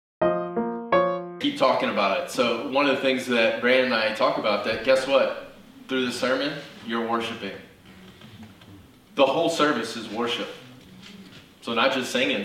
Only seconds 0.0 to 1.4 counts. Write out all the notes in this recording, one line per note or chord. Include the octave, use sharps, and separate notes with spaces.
F3 D#5
A#3
F3 C#5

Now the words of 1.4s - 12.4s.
keep talking about it. So, one of the things that Brandon and I talk about that, guess what? Through the sermon, you're worshiping. The whole service is worship. So, not just singing